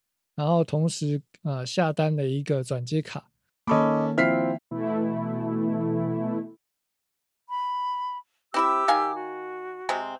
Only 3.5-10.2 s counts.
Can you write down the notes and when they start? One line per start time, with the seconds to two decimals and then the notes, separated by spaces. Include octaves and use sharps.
3.67 D#3 A#3 C#4 A4 D#5 B5 C#6 D6
4.18 F3 C4 E4 E5 F6 B6 C7
4.71 B2 E3 A3 E4
7.48 B5
8.54 C4 E4 G4 E5 D6 E6
8.88 D#3 F5 G#5
9.14 F#4
9.89 C3 G#3 C4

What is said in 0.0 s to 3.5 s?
然后同时呃下单了一个转接卡，